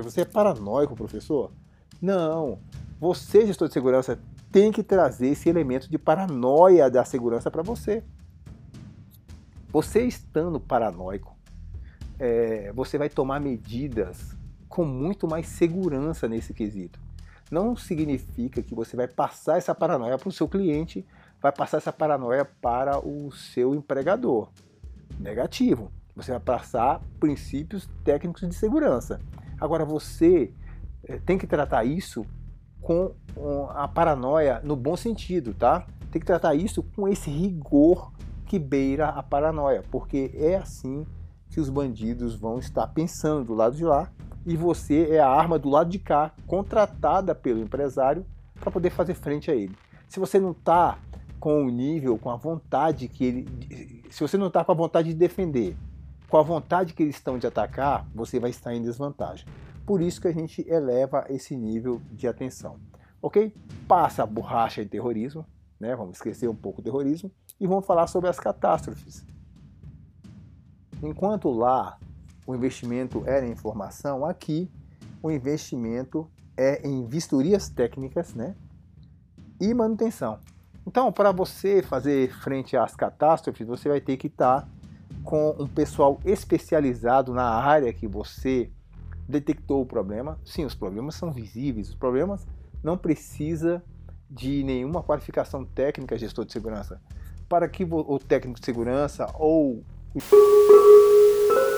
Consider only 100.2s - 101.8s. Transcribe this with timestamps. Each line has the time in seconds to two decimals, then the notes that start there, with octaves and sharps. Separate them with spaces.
100.32 G#4
100.69 G#4
100.73 A#4
101.50 A#4
101.56 C5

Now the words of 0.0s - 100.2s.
você é paranoico, professor? Não. Você, gestor de segurança, tem que trazer esse elemento de paranoia da segurança para você. Você estando paranoico, é, você vai tomar medidas com muito mais segurança nesse quesito. Não significa que você vai passar essa paranoia para o seu cliente vai passar essa paranoia para o seu empregador. Negativo. Você vai passar princípios técnicos de segurança. Agora você eh, tem que tratar isso com a paranoia no bom sentido, tá? Tem que tratar isso com esse rigor que beira a paranoia, porque é assim que os bandidos vão estar pensando do lado de lá e você é a arma do lado de cá, contratada pelo empresário para poder fazer frente a ele. Se você não está com o nível, com a vontade que ele. Se você não está com a vontade de defender, com a vontade que eles estão de atacar, você vai estar em desvantagem. Por isso que a gente eleva esse nível de atenção. Ok? Passa a borracha em terrorismo, né? Vamos esquecer um pouco o terrorismo e vamos falar sobre as catástrofes. Enquanto lá o investimento era em informação, aqui o investimento é em vistorias técnicas, né? E manutenção. Então, para você fazer frente às catástrofes, você vai ter que estar com um pessoal especializado na área que você detectou o problema. Sim, os problemas são visíveis, os problemas não precisa de nenhuma qualificação técnica gestor de segurança. Para que o técnico de segurança ou o